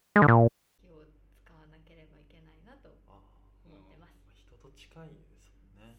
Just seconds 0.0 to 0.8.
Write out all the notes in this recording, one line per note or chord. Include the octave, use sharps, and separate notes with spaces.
G#3
D3
A#2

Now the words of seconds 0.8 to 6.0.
気を使わなければいけないなとあ思ってます、あ人と近いですもんね。